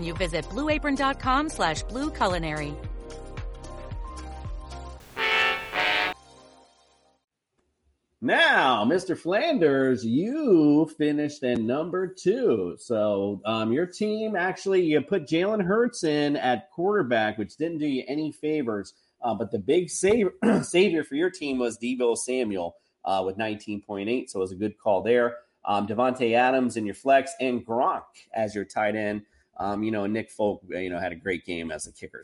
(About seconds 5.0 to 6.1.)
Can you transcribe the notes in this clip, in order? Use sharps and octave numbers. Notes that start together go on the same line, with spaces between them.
C3 F#3 A4
G#2 D3 F#3